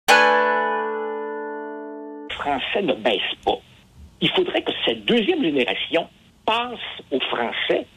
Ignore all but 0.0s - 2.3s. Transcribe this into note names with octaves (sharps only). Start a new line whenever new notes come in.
A3 D4 B4 G#5